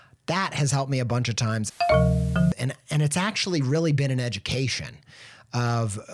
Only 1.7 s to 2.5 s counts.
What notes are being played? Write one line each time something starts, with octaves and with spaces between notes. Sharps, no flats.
F5
D2 C3 F3 D#5
D3 F3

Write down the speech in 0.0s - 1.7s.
That has helped me a bunch of times.